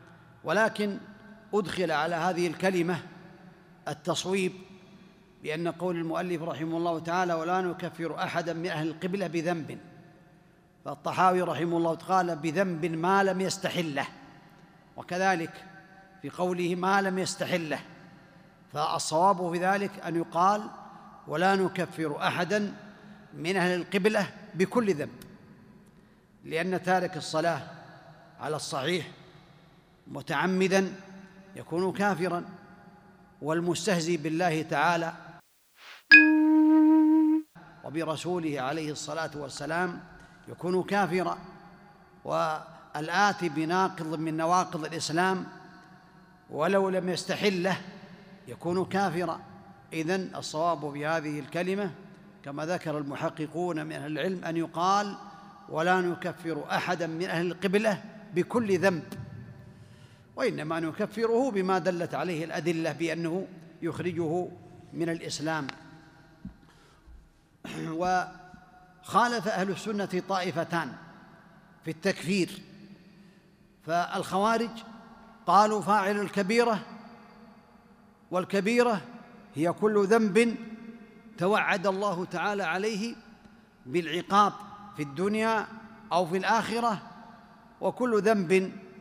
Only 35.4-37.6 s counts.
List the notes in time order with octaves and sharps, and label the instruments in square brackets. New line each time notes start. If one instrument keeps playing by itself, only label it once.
[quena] D#4 [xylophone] G#6 D#7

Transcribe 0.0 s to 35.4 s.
ولكن أدخل على هذه الكلمة التصويب بأن قول المؤلف رحمه الله تعالى ولا نكفر أحدا من أهل القبلة بذنب. فالطحاوي رحمه الله قال بذنب ما لم يستحله. وكذلك في قوله ما لم يستحله. فالصواب في ذلك أن يقال ولا نكفر أحدا من أهل القبلة بكل ذنب لأن تارك الصلاة على الصحيح متعمدا يكون كافرا والمستهزي بالله تعالى